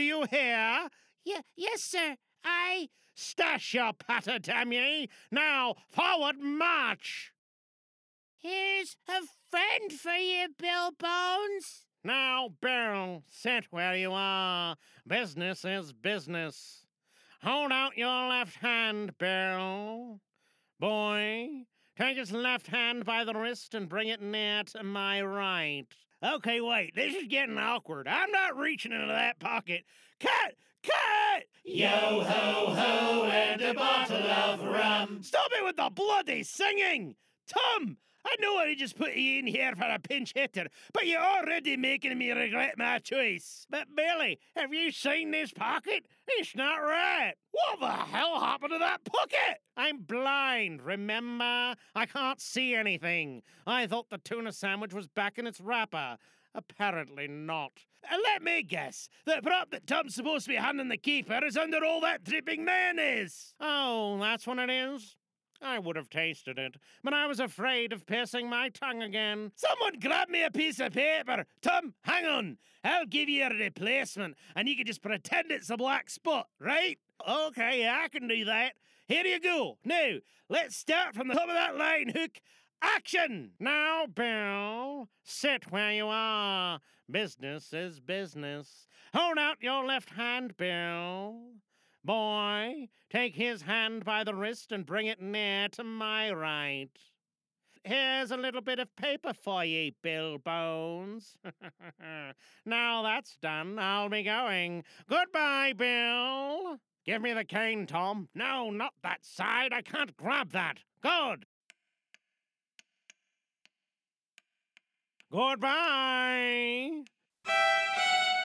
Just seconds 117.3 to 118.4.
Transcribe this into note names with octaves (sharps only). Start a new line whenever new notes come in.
E5 G5
F#5